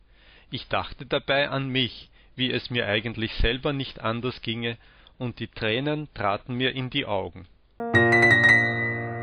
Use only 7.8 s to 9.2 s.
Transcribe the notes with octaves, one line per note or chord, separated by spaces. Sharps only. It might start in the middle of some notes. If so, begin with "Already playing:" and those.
Already playing: A#3
A#2 A#6
B6
B6
A#2 A#6
A#6
B6